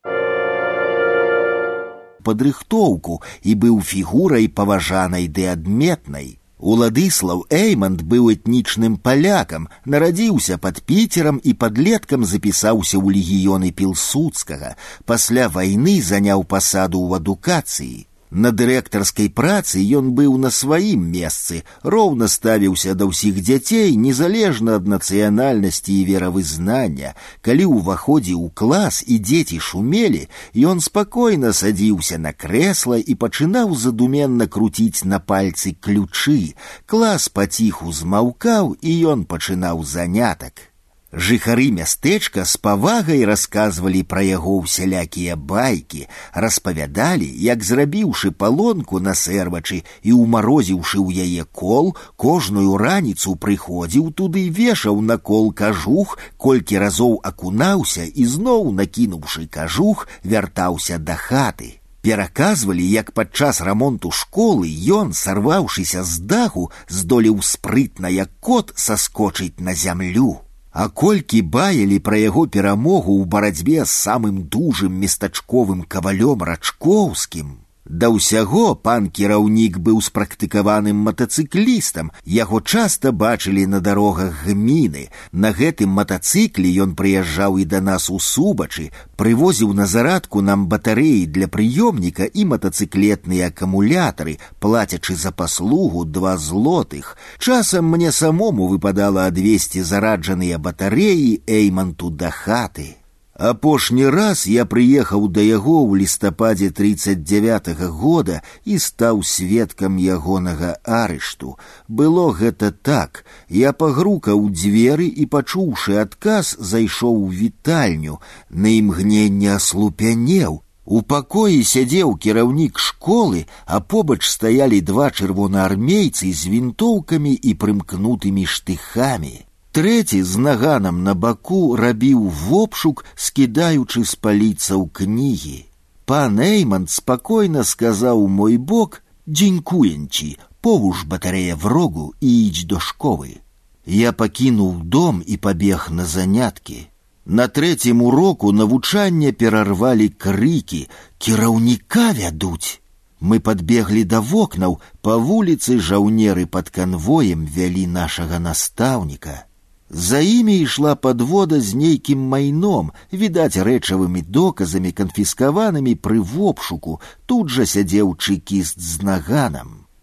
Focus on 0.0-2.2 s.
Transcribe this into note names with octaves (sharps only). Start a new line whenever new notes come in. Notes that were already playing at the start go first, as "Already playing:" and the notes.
F#2 A#2 D3 F3 D5 F5